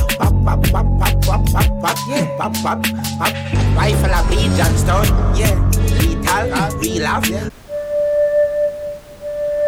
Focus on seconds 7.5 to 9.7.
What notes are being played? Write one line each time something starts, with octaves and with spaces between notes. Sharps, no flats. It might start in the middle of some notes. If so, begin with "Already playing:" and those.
D5
D5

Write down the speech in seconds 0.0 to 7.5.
Wap, wap, wap, wap, wap, wap, wap, yeah, wap, wap, wap. Rifle a beat, Johnstone, yeah. Lethal, uh, real laugh, yeah.